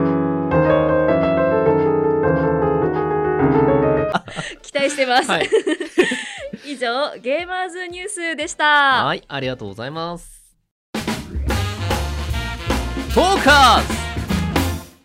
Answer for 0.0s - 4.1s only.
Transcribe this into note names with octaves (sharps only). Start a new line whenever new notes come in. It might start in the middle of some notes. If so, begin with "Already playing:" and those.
Already playing: F#2 E3 G#4
D#2 D#3 C5
D#5
C#5
C5
F#2 E3 E5
E5
C5
A4
F#2 D#3 A4
G#4
A4
D#2 C#3 E3 C5
A4
G#4
D#2 D#3 F#4
G#4
G#4
F#4
C#2 C3 D#3 G#4
A4
C#5
D#5
D#5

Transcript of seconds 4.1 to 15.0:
期待してます、はい、以上ゲーマーズニュースでした。はい、ありがとうございます。トーカーズ